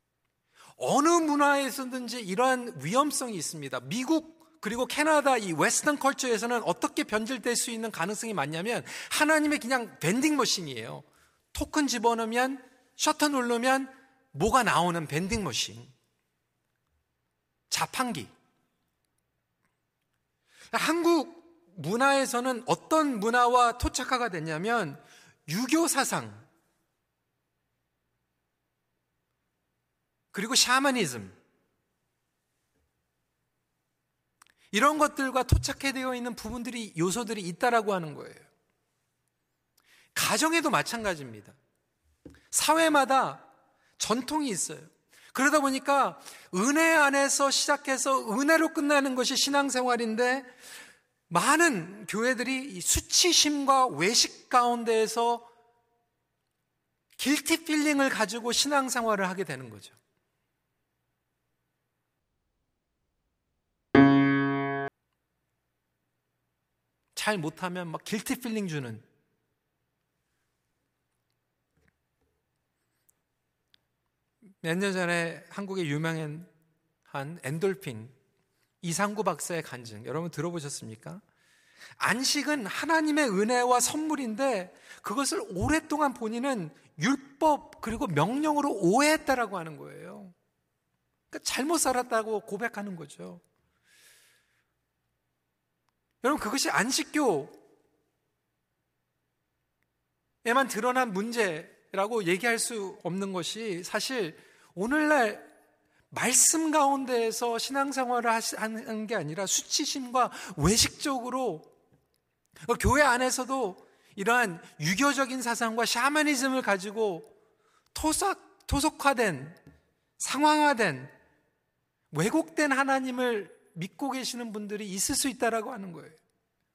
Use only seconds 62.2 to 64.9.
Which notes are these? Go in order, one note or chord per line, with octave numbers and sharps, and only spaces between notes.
C#3